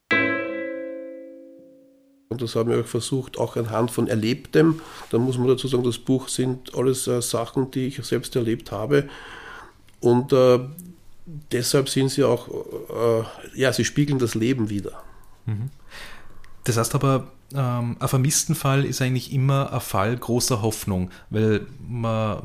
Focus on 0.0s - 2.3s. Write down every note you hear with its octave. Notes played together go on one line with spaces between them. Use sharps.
C#4 E4 C5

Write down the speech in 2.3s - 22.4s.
Und das haben wir auch versucht, auch anhand von Erlebtem. Da muss man dazu sagen, das Buch sind alles äh, Sachen, die ich selbst erlebt habe. Und äh, deshalb sind sie auch, äh, ja, sie spiegeln das Leben wieder. Das heißt aber, ähm, ein Vermisstenfall ist eigentlich immer ein Fall großer Hoffnung, weil man,